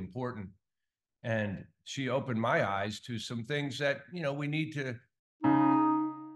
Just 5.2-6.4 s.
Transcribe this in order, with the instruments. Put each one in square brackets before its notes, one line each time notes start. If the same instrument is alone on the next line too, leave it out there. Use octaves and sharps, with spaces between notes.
[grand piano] C#3 [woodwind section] D#4